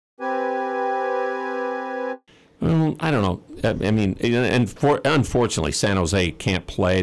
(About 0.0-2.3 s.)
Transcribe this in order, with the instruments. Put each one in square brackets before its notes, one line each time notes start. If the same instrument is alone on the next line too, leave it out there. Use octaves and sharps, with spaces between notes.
[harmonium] C4 G4 B4 G#5